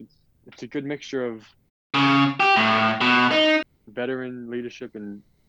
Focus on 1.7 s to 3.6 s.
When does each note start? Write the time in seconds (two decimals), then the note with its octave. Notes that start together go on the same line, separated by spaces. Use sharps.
1.94 C#3
2.40 G4
2.56 A2
3.01 B2
3.31 D#4